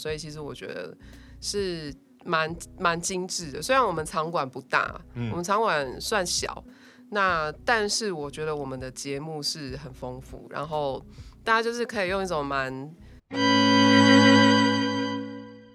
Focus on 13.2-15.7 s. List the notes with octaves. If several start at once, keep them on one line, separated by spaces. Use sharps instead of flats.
A2 C#4 B4 B5 G6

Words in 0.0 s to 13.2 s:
所以其实我觉得。是蛮蛮精致的，虽然我们场馆不大，我们场馆算小，那但是我觉得我们的节目是很丰富，然后大家就是可以用一种蛮